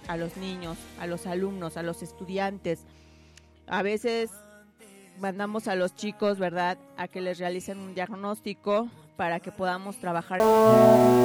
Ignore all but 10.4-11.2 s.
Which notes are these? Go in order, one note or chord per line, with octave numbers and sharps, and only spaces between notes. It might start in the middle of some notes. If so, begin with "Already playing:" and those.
Already playing: A3
B2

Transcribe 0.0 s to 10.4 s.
a los niños, a los alumnos, a los estudiantes. A veces mandamos a los chicos, ¿verdad?, a que les realicen un diagnóstico para que podamos trabajar